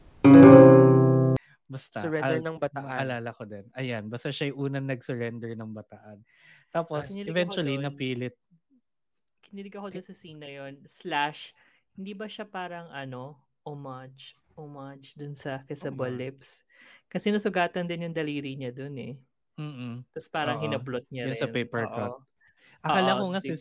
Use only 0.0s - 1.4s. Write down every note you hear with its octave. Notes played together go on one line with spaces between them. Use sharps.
C#3
E3
C3
E3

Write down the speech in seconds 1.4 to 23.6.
Basta. Surrender al- ng bataan. Maalala ko din. Ayan, basta siya yung unang nag-surrender ng bataan. Tapos, Ah, eventually, napilit. Kinilig ako doon sa scene na yun. Slash, hindi ba siya parang ano, homage, homage dun sa Kissable Homage. Lips. Kasi nasugatan din yung daliri niya dun eh. Mm-mm. Tapos parang Oo. hinablot niya Yun rin. sa paper Oo. cut. Akala Oo, ko nga paper cut.